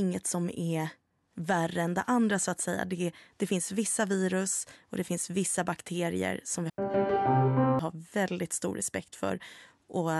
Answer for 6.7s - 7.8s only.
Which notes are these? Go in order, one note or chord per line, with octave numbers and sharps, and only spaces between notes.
G3
G3
G4
C3
G4
C4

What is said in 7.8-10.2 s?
har väldigt stor respekt för och